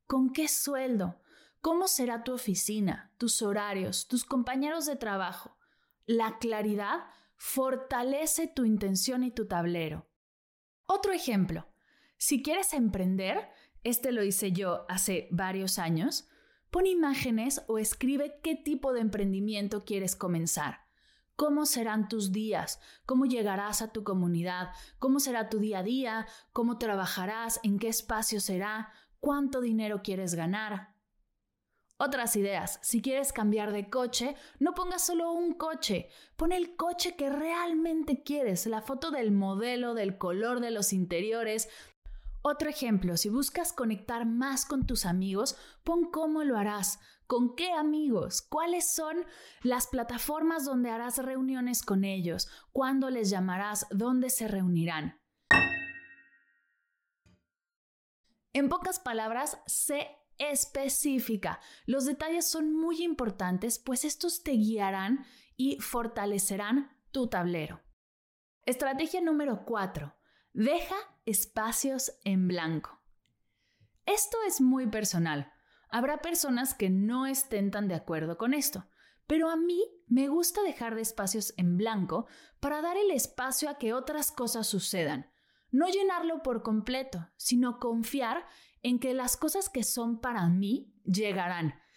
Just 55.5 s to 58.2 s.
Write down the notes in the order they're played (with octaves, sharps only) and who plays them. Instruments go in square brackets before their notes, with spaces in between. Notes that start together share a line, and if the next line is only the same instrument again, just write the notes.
[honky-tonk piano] A#6 E7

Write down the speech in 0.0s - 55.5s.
¿Con qué sueldo? ¿Cómo será tu oficina, tus horarios, tus compañeros de trabajo? La claridad fortalece tu intención y tu tablero. Otro ejemplo, si quieres emprender, este lo hice yo hace varios años, pon imágenes o escribe qué tipo de emprendimiento quieres comenzar. ¿Cómo serán tus días? ¿Cómo llegarás a tu comunidad? ¿Cómo será tu día a día? ¿Cómo trabajarás? ¿En qué espacio será? ¿Cuánto dinero quieres ganar? Otras ideas. Si quieres cambiar de coche, no pongas solo un coche. Pon el coche que realmente quieres, la foto del modelo, del color de los interiores, otro ejemplo, si buscas conectar más con tus amigos, pon cómo lo harás, con qué amigos, cuáles son las plataformas donde harás reuniones con ellos, cuándo les llamarás, dónde se reunirán.